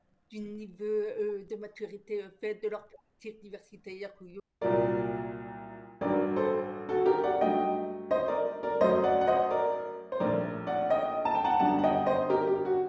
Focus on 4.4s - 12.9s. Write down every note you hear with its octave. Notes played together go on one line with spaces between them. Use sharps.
C2 A#2 F#3 A#3 A#4 D5
A1 G2 F#3 A#4 D5
A4 C5
F#4 A4
G4 A#4
D5 F#5
G2 F#3 A3 D#5 G5
C5 D#5
A#4 D5
A#4 D5
F#2 F#3 A3 C5 D#5
D5 F#5
F#5
C5 D#5
A#4 D5
C5
A#1 A2 A3 A#4 D5
D5 F#5
D#5 G5
A5
G5
F#5 A5
G1 F#2 D3 G3 F#5 A5
F#5
D#5 G5
C5 D#5
G4 A#4
G4
F#4